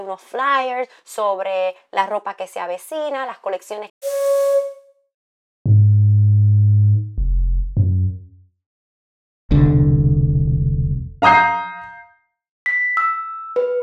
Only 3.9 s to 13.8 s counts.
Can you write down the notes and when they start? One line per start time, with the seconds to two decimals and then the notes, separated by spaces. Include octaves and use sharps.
4.04 C#5
5.66 G#2
7.18 F1
7.77 F#2
9.51 E1 C2 D3
11.22 F5 A#5 D#6 G6 C7
12.66 B6
12.97 E6
13.56 B4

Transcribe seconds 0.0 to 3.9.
unos flyers sobre la ropa que se avecina, las colecciones